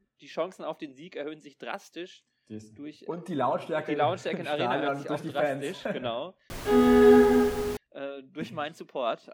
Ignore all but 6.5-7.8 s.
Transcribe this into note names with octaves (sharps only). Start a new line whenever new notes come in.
B3 G#4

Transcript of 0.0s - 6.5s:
die Chancen auf den Sieg erhöhen sich drastisch. Durch, und die Lautstärke, die Lautstärke in Arena erhöht sich auch drastisch, Fans. genau.